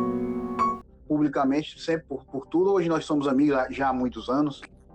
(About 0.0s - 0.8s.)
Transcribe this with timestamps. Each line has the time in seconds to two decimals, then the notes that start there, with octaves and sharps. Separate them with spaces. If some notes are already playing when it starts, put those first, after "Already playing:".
Already playing: A#2 F#3 B3 C#6
0.59 C#6